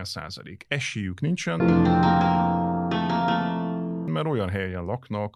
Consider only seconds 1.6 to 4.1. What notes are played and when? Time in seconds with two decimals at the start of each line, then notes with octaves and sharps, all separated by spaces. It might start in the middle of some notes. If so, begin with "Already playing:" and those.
Already playing: F2 C3 E3 A3 F4
1.68 D4
1.85 C4
2.03 A#3
2.21 A#3
2.91 A3
3.09 A#3
3.28 A3